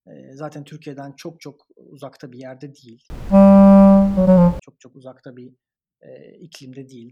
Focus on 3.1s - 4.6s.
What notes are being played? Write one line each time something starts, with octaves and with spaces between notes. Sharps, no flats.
G3
F#3
F#3
F3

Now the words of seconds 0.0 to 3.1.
zaten Türkiye'den çok çok uzakta bir yerde değil.